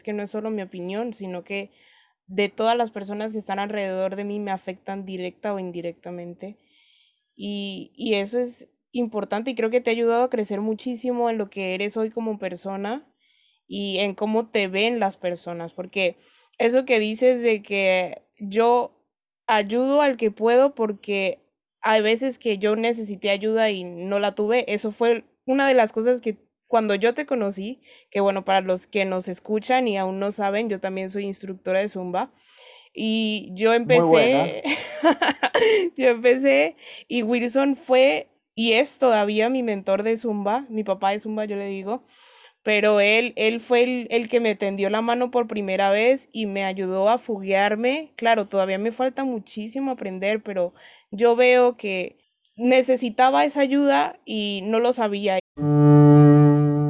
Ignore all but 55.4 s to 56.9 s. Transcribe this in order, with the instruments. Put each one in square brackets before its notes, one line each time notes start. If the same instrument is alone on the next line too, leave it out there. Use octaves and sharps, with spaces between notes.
[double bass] D3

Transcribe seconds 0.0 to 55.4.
que no es solo mi opinión, sino que de todas las personas que están alrededor de mí me afectan directa o indirectamente. Y, y eso es importante y creo que te ha ayudado a crecer muchísimo en lo que eres hoy como persona y en cómo te ven las personas, porque eso que dices de que yo ayudo al que puedo porque hay veces que yo necesité ayuda y no la tuve. Eso fue una de las cosas que cuando yo te conocí, que bueno, para los que nos escuchan y aún no saben, yo también soy instructora de Zumba. Y yo empecé, yo empecé y Wilson fue y es todavía mi mentor de Zumba, mi papá de Zumba, yo le digo pero él, él fue el, que me tendió la mano por primera vez y me ayudó a fuguearme. Claro, todavía me falta muchísimo aprender, pero yo veo que necesitaba esa ayuda y no lo sabía